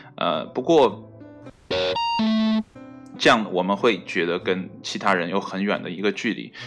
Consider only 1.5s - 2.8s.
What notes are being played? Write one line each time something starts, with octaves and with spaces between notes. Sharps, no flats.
A#4 C#5
A#5
A3